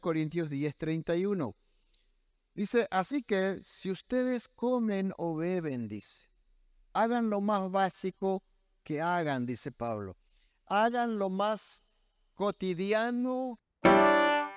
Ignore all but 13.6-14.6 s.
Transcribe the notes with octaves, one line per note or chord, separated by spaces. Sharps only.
G3 D4 E4 C#5 D5 A5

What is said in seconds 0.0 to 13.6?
Corintios 10, 31. Dice, así que si ustedes comen o beben, dice, hagan lo más básico que hagan, dice Pablo. Hagan lo más cotidiano